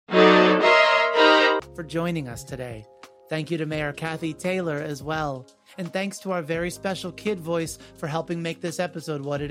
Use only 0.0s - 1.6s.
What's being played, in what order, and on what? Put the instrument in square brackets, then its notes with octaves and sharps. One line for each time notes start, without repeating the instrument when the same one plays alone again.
[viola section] F#3 B3 D#4 A4 C5 D5
A#4 C#5 D#5 E5 A#5 C6
D#4 G4 A#4 C5 A#5 B5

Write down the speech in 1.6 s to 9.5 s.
for joining us today. Thank you to Mayor Kathy Taylor as well. And thanks to our very special kid voice for helping make this episode what it